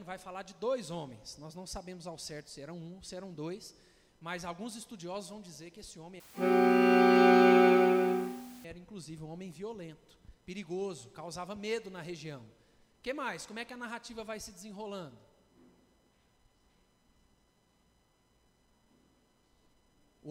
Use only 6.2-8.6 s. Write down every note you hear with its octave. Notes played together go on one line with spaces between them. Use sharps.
F#3 B3 G4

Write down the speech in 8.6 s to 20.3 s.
era inclusive um homem violento, perigoso, causava medo na região. Que mais? Como é que a narrativa vai se desenrolando? O